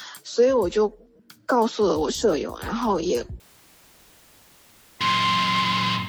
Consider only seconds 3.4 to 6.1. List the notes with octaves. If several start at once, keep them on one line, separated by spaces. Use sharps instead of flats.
F#2 A#2 C6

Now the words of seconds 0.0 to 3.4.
所以我就告诉了我舍友，然后也。